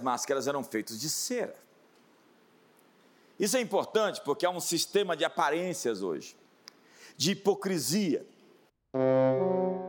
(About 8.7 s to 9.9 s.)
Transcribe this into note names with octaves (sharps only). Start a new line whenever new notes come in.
C3
F#3